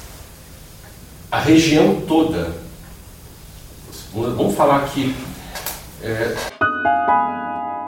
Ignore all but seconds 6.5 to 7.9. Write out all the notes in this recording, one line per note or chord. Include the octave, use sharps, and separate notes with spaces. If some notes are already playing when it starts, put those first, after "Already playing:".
D#6 F#6
F5 G#5
G#5 B5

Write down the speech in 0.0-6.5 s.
a região toda, vamos falar aqui, é,